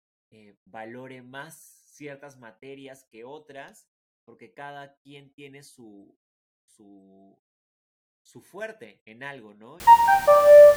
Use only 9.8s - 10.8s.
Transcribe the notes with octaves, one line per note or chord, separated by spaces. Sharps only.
A#5
G5
D5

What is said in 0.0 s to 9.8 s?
eh, valore más ciertas materias que otras, porque cada quien tiene su, su, su fuerte en algo, ¿no?